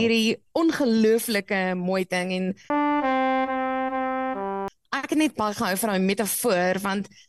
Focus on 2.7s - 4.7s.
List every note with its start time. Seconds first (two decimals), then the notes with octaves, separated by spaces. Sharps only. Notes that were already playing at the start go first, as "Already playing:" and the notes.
Already playing: D4
3.02 C4
3.47 C4
3.91 C4
4.35 G3